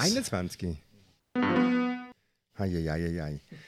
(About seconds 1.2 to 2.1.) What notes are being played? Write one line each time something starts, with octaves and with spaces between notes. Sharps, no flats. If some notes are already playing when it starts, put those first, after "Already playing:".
B3
G2
F3
B3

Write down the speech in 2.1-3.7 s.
Eieieiei.